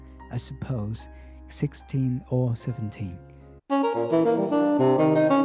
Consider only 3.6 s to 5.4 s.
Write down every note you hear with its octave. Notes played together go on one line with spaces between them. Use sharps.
C#4
A#4
A#2
E3
A#3
G3
D4
C3
D#3
D#4
C#4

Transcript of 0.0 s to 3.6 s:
I suppose, sixteen or seventeen.